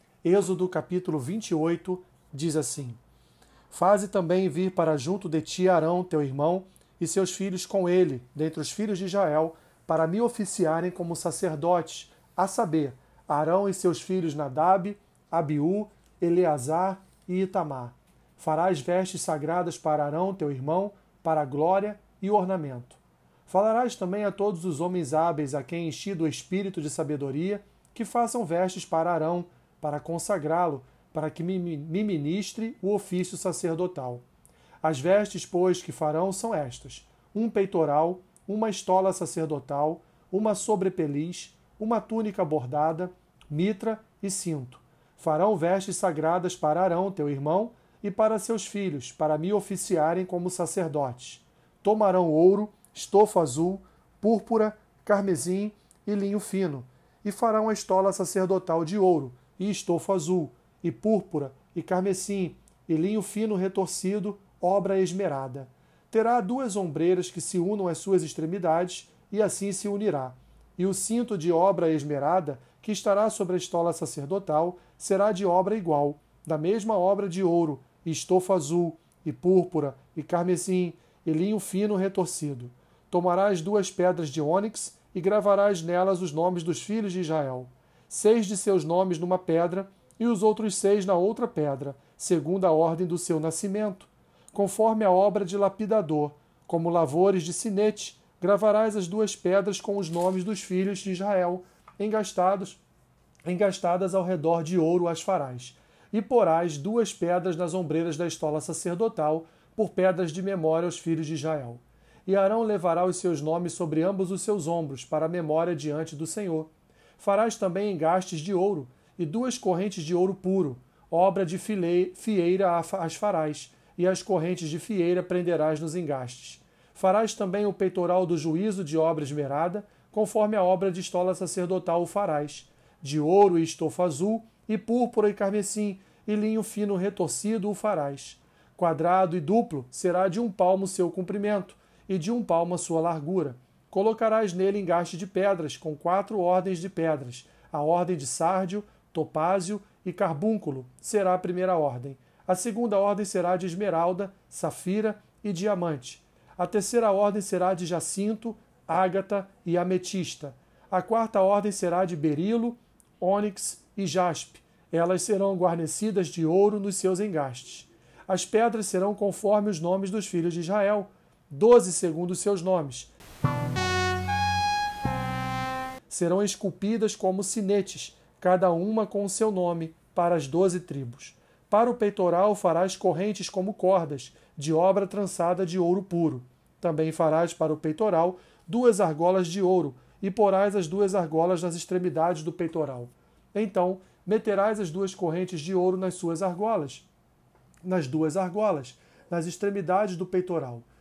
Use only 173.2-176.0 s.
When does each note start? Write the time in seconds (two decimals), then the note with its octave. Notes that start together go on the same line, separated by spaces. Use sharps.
173.44 B2 D3 E3 D4
173.76 F#2 F#4
174.29 G#5
175.05 B1 C4